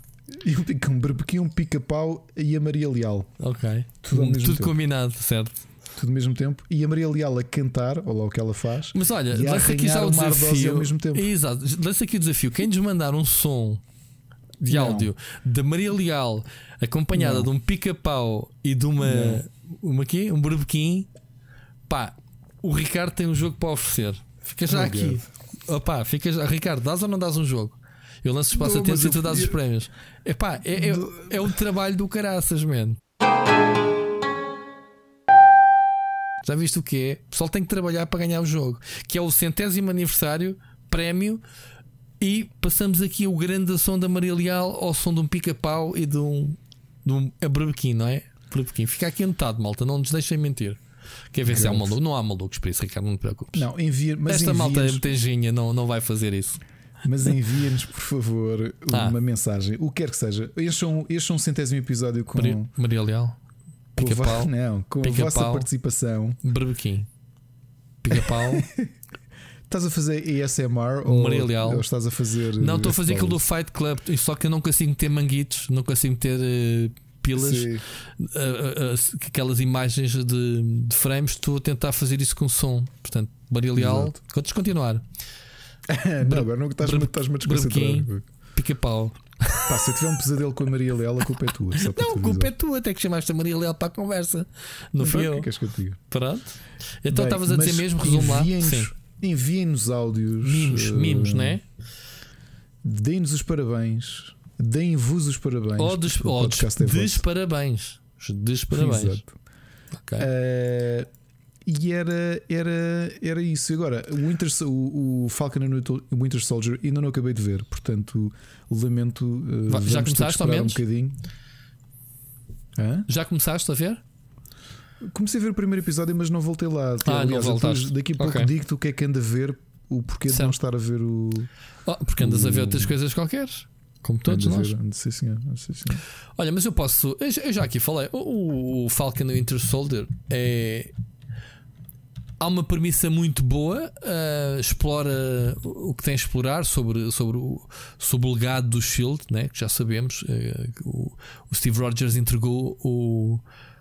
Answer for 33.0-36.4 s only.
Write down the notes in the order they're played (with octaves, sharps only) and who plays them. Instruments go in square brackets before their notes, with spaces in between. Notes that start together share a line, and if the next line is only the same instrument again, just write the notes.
[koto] C3 A#3 B3 D#4 C5 G5
A#2 G#3 D4 E5 G#5
G#3
C#4
[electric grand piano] G5